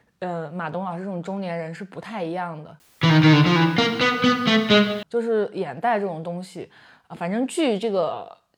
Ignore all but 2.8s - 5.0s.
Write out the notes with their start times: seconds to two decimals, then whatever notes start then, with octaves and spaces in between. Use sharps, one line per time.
3.03 E3
3.09 D#3
3.23 D#3
3.33 D3
3.46 F3
3.56 E3
3.78 A#3
4.01 B3
4.24 B3
4.47 A3
4.70 G#3